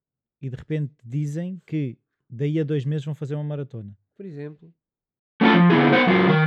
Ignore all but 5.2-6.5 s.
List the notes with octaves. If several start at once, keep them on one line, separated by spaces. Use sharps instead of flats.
A3 C#4 E4 F4 A4
F3
D3 B3 E4 G#4
B3 C5 F#5
F#2 F#3 F4
D#3 A#4